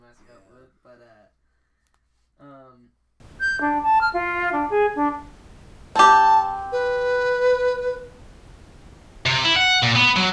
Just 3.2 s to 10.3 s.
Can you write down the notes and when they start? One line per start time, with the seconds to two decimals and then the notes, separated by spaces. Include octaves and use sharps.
3.40 G6
3.60 D4
3.82 A5
4.00 F6
4.13 F4
4.52 D4
4.69 G#4
4.95 D4
5.96 C4 G4 A5
6.72 B4
9.26 C3
9.45 E4
9.56 F#5
9.83 A#2
9.96 B3
10.17 F#3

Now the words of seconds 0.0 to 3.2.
mess you up with. But uh, um,